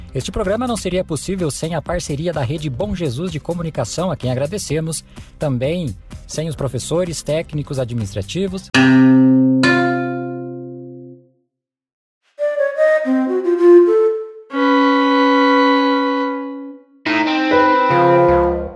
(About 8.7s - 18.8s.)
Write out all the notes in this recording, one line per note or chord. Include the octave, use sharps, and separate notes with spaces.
C3
F4
D5
C#5
D#5
C4
F#4
F4
F4
A4
C#4 B4
A2 D#4
C4
B4
C#3 F3
C#2